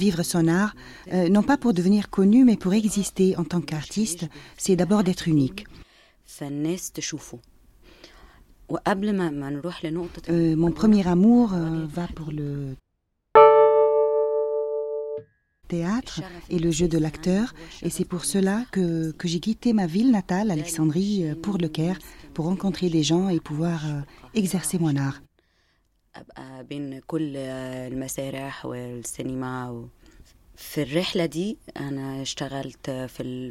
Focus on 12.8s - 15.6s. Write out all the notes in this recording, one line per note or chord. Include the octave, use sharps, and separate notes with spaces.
A4 D5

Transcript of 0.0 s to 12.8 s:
vivre son art, euh, non pas pour devenir connu, mais pour exister en tant qu'artiste, c'est d'abord d'être unique. Euh, mon premier amour euh, va pour le